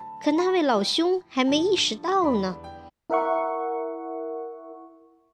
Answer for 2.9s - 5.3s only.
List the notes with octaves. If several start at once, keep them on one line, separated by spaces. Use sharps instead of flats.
E4 A#4 E5 F#5 C#6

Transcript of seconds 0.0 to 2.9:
可那位老兄还没意识到呢。